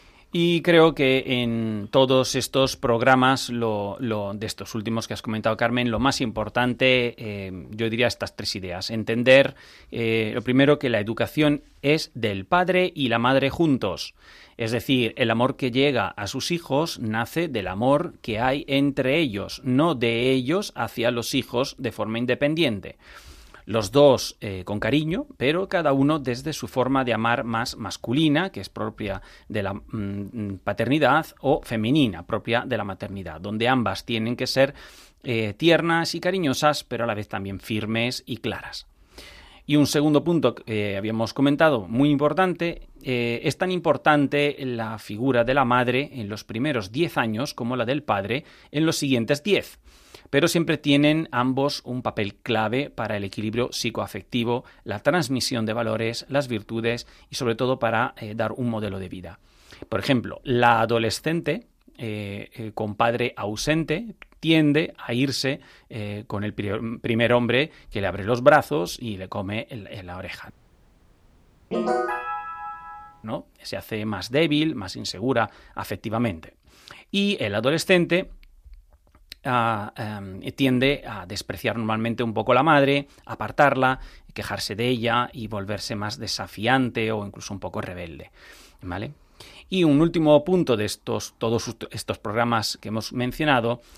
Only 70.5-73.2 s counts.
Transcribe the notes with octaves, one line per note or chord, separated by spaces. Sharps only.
F#3 A3 A#3 F4 C5 D#5
F4 F#4 B4 D#5 F5 F#5
G#5 B5 E6 G#6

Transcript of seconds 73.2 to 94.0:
¿no? Se hace más débil, más insegura afectivamente. Y el adolescente Em, tiende a despreciar normalmente un poco a la madre, apartarla, quejarse de ella y volverse más desafiante o incluso un poco rebelde. ¿Vale? Y un último punto de estos, todos estos programas que hemos mencionado